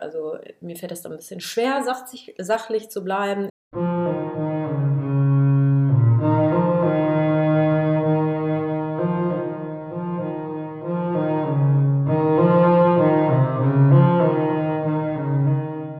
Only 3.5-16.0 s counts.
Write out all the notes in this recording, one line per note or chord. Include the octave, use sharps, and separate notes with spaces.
F3
D#3
D#3
C#3
C#3
A#2
D#3
F3
D#3
D#3
F3
D#3
F3
D#3
F3
D#3
C#3
D#3
F3
D#3
C3
C#3
F3
D#3
D#3
C#3
D#3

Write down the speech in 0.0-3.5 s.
Also mir fällt das dann ein bisschen schwer, sachlich, zu bleiben.